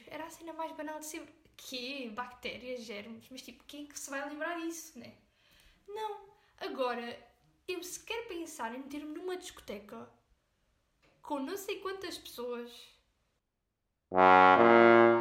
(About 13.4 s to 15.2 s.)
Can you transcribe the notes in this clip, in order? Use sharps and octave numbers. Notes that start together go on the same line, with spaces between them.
F#2
A#2